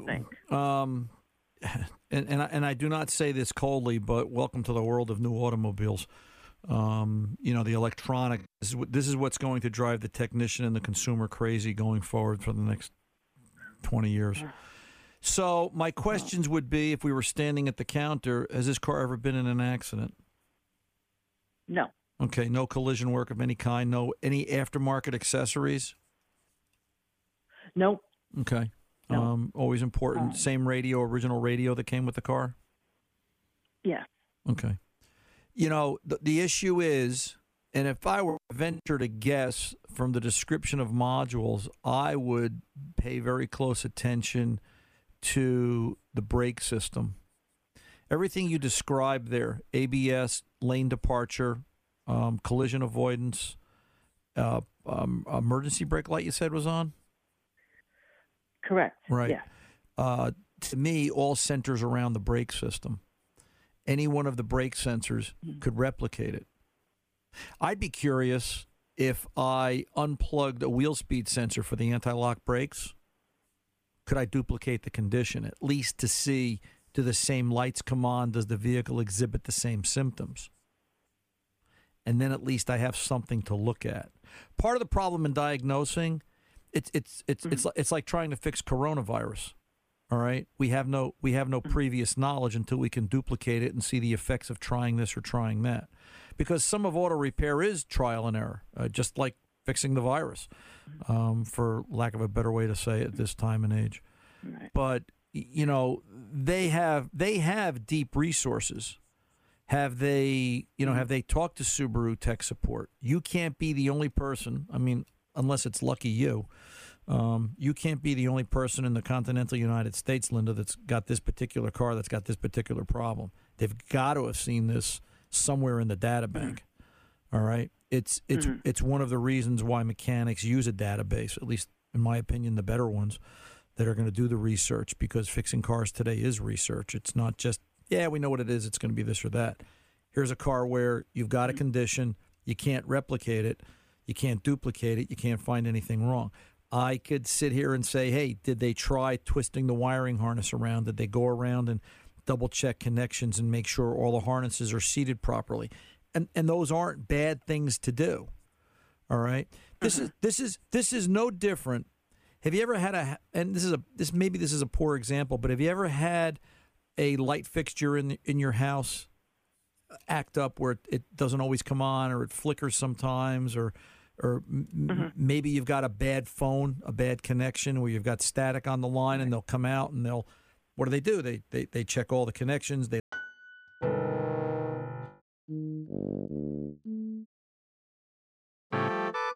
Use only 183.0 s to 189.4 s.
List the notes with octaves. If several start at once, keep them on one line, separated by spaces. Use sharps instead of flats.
F#6
G1 B2 D#3 G3 G#3 A4 B4
D#3
G1
D2
A3
A2 C#3 F3 G3 A3 A4
G3
A4 B4 D6